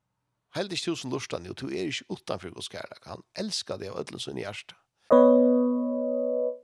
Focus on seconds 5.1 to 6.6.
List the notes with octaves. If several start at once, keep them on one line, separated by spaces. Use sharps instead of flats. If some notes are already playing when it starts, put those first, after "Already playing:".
B3 B4 C#5 D#5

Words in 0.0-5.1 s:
Heldig tusen lustan, jo, du er ikke utanför Guds kärlek. Han elskar det av ödlen sin hjärsta